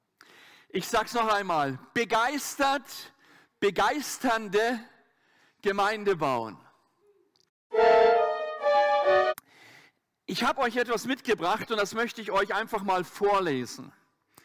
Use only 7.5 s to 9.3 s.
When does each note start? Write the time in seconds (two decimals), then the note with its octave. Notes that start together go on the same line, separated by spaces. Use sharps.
7.74 A4 A#4 E5 F5 A5
8.13 D#5
8.59 D5 G#5
9.02 F#4 D5 D#5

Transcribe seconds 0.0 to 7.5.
Ich sage es noch einmal, begeistert, begeisternde Gemeinde bauen.